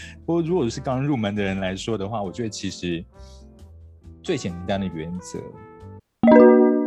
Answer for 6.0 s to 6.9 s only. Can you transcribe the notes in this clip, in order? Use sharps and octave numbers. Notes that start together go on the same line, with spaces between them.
A#3 D4 F#4 B4 D#5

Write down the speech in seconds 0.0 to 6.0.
不过，如果是刚入门的人来说的话，我觉得其实最简单的原则，